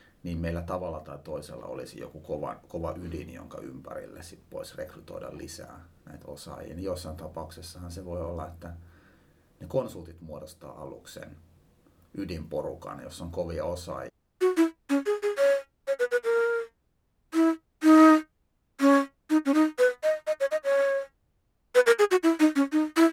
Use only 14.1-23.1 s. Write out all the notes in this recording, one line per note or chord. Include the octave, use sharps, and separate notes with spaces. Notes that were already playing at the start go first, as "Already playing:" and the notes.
F#4
E4
C#4
G#4
G#4
C#5
C#5
B4
B4
A#4
E4
D#4
C#4
D#4
C#4
D#4
B4
D#5
D#5
C#5
D#5
C#5
B4
A#4
G#4
F#4
E4
D#4
C#4
D#4
E4